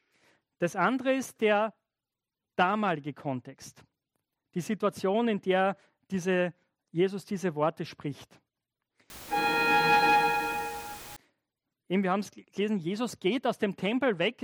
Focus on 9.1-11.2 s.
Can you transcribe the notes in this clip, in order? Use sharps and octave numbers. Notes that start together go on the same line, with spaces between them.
A#4 G#5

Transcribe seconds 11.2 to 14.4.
Eben, wir haben es gelesen, Jesus geht aus dem Tempel weg.